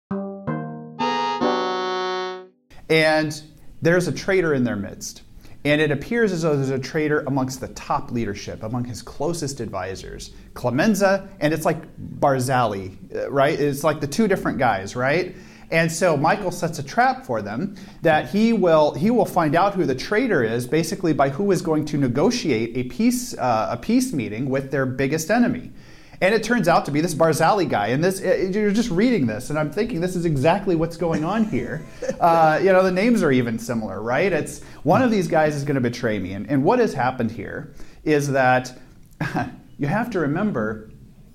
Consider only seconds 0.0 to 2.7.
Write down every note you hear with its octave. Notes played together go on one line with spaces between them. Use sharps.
G3
D#3 A#3 C5
B3 G#4 A4 A#5
F#3 B3 D4 G4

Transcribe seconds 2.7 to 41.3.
and there's a traitor in their midst. And it appears as though there's a traitor amongst the top leadership, among his closest advisors, Clemenza, and it's like Barzali, uh, right? It's like the two different guys, right? And so Michael sets a trap for them that he will he will find out who the traitor is basically by who is going to negotiate a peace uh, a peace meeting with their biggest enemy. And it turns out to be this Barzali guy. And this, uh, you're just reading this, and I'm thinking this is exactly what's going on here. Uh, you know, the names are even similar, right? It's one of these guys is going to betray me. And, and what has happened here is that you have to remember